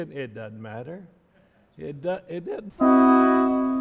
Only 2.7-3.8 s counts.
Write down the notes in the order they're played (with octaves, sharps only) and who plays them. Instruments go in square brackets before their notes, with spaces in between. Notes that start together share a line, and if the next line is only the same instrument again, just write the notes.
[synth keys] C4 [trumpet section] E4 F#4 D#5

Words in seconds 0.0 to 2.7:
in? It doesn't matter. It, do, it